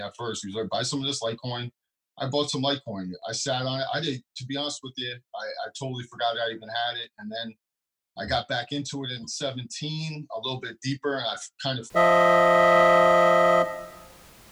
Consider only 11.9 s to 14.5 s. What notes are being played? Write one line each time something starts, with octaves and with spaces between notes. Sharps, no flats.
F3 D#5 E5